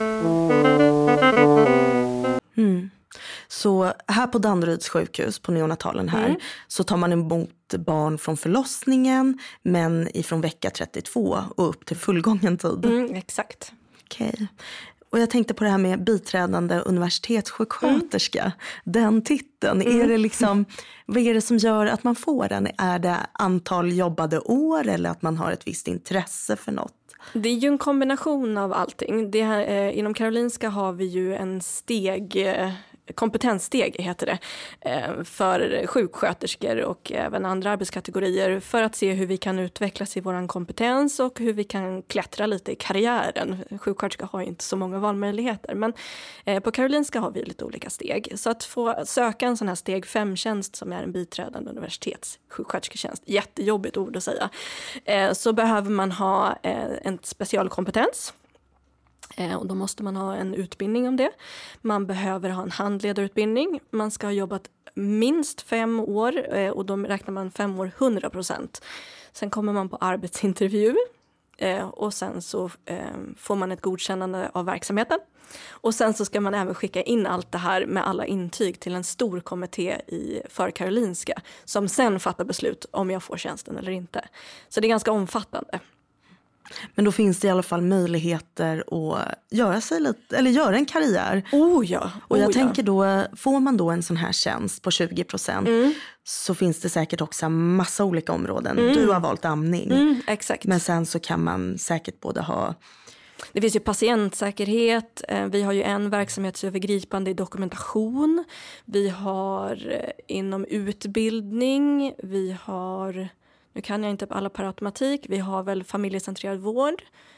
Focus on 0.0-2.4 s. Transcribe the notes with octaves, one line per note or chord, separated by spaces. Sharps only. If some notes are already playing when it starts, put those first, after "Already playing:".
Already playing: A3
E3
D3 B3
C4
D4
B3
D4
C4
A3
D3 B3
A3
C3 B3
B2
C4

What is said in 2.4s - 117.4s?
Mm. Så här på Danderyds sjukhus, på neonatalen här, mm. så tar man emot barn från förlossningen men ifrån vecka 32 och upp till fullgången tid. Mm, exakt. Okej. Och jag tänkte på det här med biträdande universitetssjuksköterska. Mm. Den titeln, mm. är det liksom, vad är det som gör att man får den? Är det antal jobbade år eller att man har ett visst intresse för något? Det är ju en kombination av allting. Det här, eh, inom Karolinska har vi ju en steg eh, kompetenssteg heter det, eh, för sjuksköterskor och även andra arbetskategorier för att se hur vi kan utvecklas i vår kompetens och hur vi kan klättra lite i karriären. Sjuksköterska har ju inte så många valmöjligheter men eh, på Karolinska har vi lite olika steg. Så att få söka en sån här steg 5-tjänst som är en biträdande universitetssjukskötersketjänst, jättejobbigt ord att säga, eh, så behöver man ha en specialkompetens Eh, och då måste man ha en utbildning om det. Man behöver ha en handledarutbildning. Man ska ha jobbat minst fem år eh, och då räknar man fem år 100 procent. Sen kommer man på arbetsintervju eh, och sen så får man ett godkännande av verksamheten. Och sen så ska man även skicka in allt det här med alla intyg till en stor kommitté i, för Karolinska som sen fattar beslut om jag får tjänsten eller inte. Så det är ganska omfattande. Men då finns det i alla fall möjligheter att göra, sig lite, eller göra en karriär. Oh ja. Och jag oh ja. tänker då, får man då en sån här tjänst på 20 procent Mm. så finns det säkert också massa olika områden. Du har valt amning. Mm, exakt. Men sen så kan man säkert både ha, Det finns ju patientsäkerhet, eh, vi har ju en verksamhetsövergripande i dokumentation, vi har eh, inom utbildning, vi har, nu kan jag inte alla per automatik, vi har väl familjecentrerad vård,